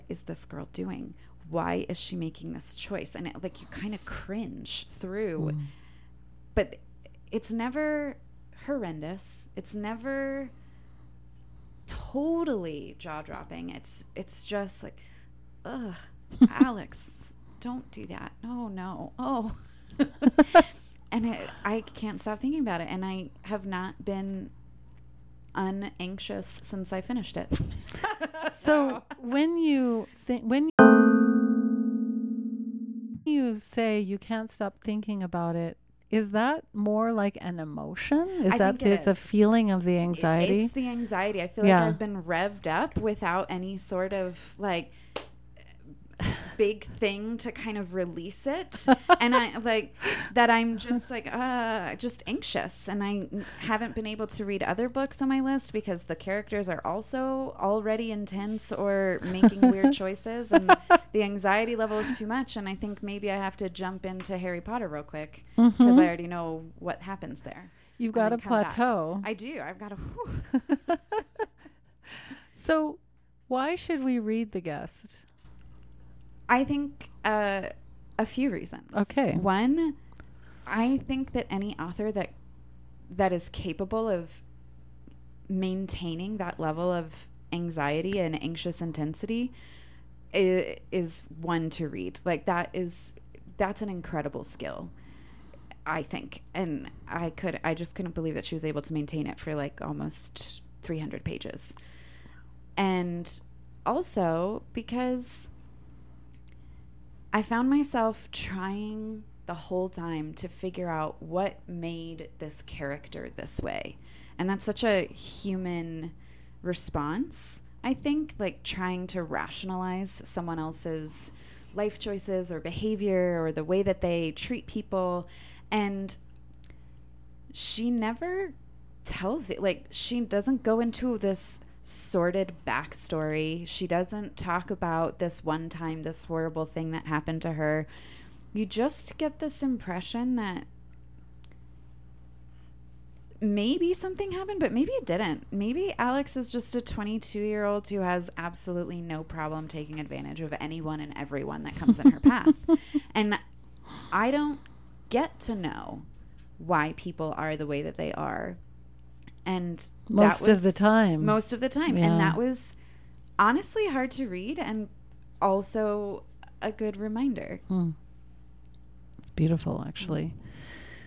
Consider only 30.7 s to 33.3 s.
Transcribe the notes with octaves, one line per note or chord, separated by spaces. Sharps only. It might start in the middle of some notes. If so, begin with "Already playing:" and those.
A3 A#3 C4 D#6 F#6 G6